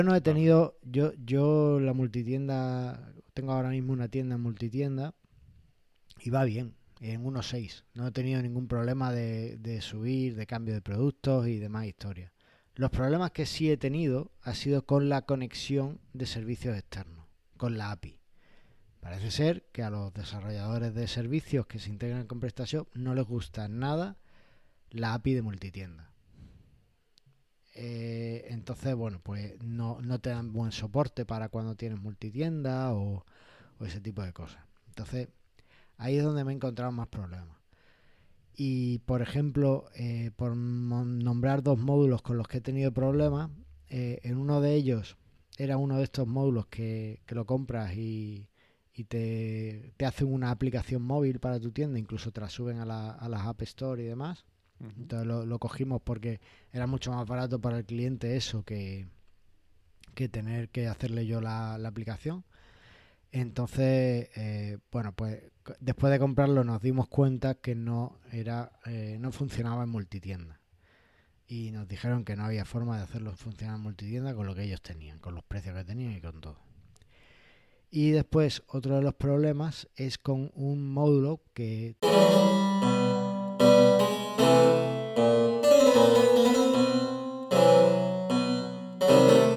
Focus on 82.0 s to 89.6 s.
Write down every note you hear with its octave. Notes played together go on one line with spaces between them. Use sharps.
A2 E3 G#3
G3
F#3
G3
B2
B2 G3
G#3
C3 E3 A3
A#2
D4
C#4
C4
B3
A#2 A#3
B3
A#3
B3
C4
B2
C3 E3 F#3
B2
F#3
C3 D#3 G3
A3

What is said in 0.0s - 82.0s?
no he tenido, yo, yo la multitienda, tengo ahora mismo una tienda en multitienda y va bien en 1.6. No he tenido ningún problema de, subir, de cambio de productos y demás historias. Los problemas que sí he tenido ha sido con la conexión de servicios externos, con la API. Parece ser que a los desarrolladores de servicios que se integran con PrestaShop no les gusta nada la API de multitienda. Eh, entonces, bueno, pues no, te dan buen soporte para cuando tienes multitienda o, o ese tipo de cosas. Entonces, Ahí es donde me he encontrado más problemas. Y por ejemplo, eh, por nombrar dos módulos con los que he tenido problemas, eh, en uno de ellos era uno de estos módulos que, lo compras y, te, hacen una aplicación móvil para tu tienda, incluso te la suben a, la, a las App Store y demás. Entonces lo, cogimos porque era mucho más barato para el cliente eso que, que tener que hacerle yo la, la aplicación. Entonces, eh, bueno, pues después de comprarlo nos dimos cuenta que no era, eh, no funcionaba en multitienda. Y nos dijeron que no había forma de hacerlo funcionar en multitienda con lo que ellos tenían, con los precios que tenían y con todo. Y después, otro de los problemas es con un módulo que